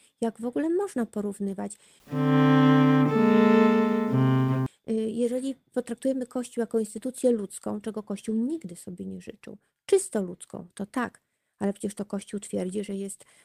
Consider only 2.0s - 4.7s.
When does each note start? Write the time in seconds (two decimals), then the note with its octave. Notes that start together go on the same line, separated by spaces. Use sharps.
2.12 D3 C4
3.10 G#3 A#3 A4
4.09 C3